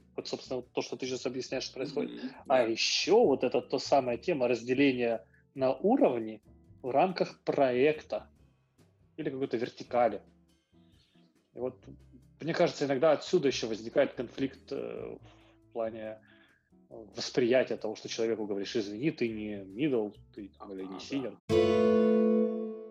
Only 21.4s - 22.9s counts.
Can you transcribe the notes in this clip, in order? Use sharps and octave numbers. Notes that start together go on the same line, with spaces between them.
A3 F4 B4 C#5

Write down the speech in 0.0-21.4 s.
вот, собственно, то, что ты сейчас объясняешь, происходит. Mm-hmm. А еще вот это то самая тема разделения на уровни в рамках проекта или какой-то вертикали. И вот, мне кажется, иногда отсюда еще возникает конфликт э, в плане восприятие того, что человеку говоришь, извини, ты не middle, ты или не senior, да.